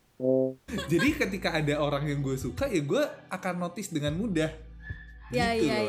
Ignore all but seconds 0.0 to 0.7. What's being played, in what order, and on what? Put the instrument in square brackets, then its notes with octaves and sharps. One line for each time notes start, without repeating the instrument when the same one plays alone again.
[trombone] C3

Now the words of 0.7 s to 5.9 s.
Jadi ketika ada orang yang gue suka ya gue akan notice dengan mudah Ya, gitu ya, loh.